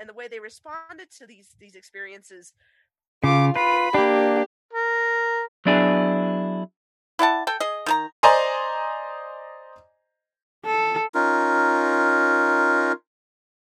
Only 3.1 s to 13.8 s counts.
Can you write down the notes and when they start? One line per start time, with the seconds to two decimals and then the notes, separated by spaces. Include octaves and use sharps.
3.24 C#3 F4 D6
3.56 F4 B4 B5
3.94 A#3 D4 G4
4.73 A#4
5.66 F#3 B3 D4 E4 G#4
7.19 E4 D5 F#5 A5
7.47 A4 G5
7.60 G#4 D#5
7.86 D#3 G#4 A#5
8.23 C5 D5 D#5 G#5 A#5 C6
10.65 A4
11.15 C#4 D#4 F4 A#4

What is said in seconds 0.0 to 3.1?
and the way they responded to these these experiences